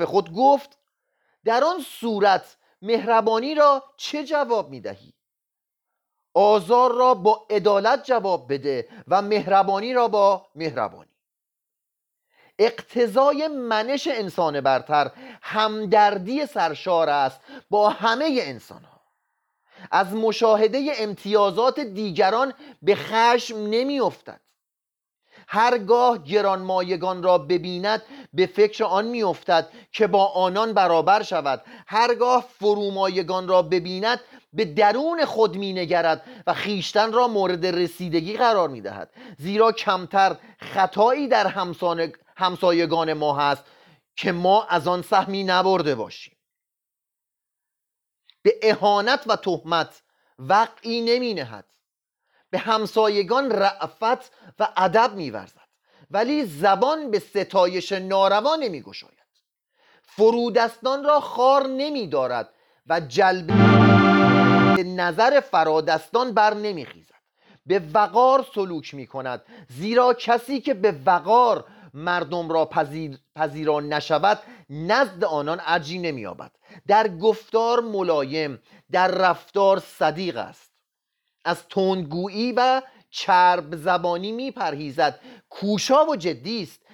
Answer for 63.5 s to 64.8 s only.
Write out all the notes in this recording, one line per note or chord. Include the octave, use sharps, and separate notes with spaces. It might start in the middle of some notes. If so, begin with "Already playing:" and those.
Already playing: A2 G3
D4 F4
G3 D4 F4
B2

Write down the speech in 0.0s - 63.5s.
خود گفت در آن صورت مهربانی را چه جواب می‌دهی؟ آزار را با عدالت جواب بده و مهربانی را با مهربانی. اقتضای منش انسان برتر همدردی سرشار است با همه انسان ها از مشاهده امتیازات دیگران به خشم نمی افتد هرگاه گرانمایگان را ببیند به فکر آن میافتد که با آنان برابر شود. هرگاه فرومایگان را ببیند به درون خود مینگرد و خیشتن را مورد رسیدگی قرار می‌دهد. زیرا کمتر خطایی در همسایگان ما هست که ما از آن سهمی نبرده باشیم. به اهانت و تهمت وقعی نمی نهد به همسایگان رعفت و ادب میورزد. ولی زبان به ستایش ناروا نمی گشاید فرودستان را خار نمی دارد و جلب